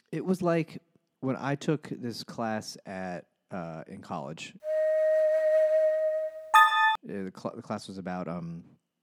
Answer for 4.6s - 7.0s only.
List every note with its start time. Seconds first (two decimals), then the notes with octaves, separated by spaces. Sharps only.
4.63 D#5
6.54 A5 D#6 A6